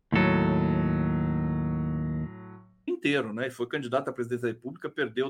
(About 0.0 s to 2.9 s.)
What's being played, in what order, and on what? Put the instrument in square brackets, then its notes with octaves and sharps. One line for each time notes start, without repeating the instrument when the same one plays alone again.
[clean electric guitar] D#2 A4 [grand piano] A2 F#3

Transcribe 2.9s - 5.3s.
inteiro, né? Foi candidato à presidência da República, perdeu